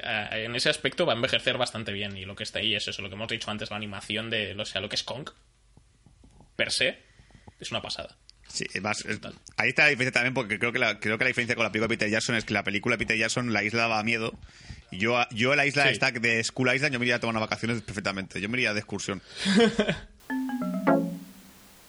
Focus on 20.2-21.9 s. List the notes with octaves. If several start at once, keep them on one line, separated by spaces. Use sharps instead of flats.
C4
B3
F#3
G3
F3 A3 C#4